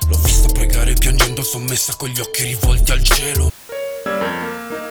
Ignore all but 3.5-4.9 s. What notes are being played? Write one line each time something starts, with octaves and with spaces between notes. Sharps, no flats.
A#4 C#5
G3 A#3 C#4 D5 E6 G#6
F2 A#4 G6 G#6
A#3
A#3 D#4 A#4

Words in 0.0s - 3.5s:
L'ho vista pregare piangendo sommessa con gli occhi rivolti al cielo.